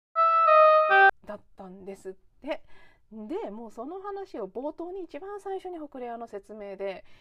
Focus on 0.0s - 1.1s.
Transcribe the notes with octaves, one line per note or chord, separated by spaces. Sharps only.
E5
D#5
G4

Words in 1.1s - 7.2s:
だったんですって。でもうその話を冒頭に一番最初に北レアの説明で